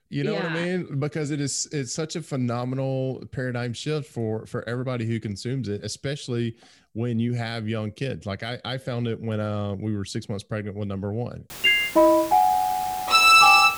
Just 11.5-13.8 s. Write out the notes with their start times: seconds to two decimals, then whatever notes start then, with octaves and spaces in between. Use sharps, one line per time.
11.64 G#6 C7 F7
11.95 E4 D#5 B5
12.31 F#5 G#5
13.11 E6
13.41 G5 G#5 D6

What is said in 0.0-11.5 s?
You know yeah. what I mean? Because it is it's such a phenomenal paradigm shift for for everybody who consumes it, especially when you have young kids. Like I, I found it when uh, we were six months pregnant with number one,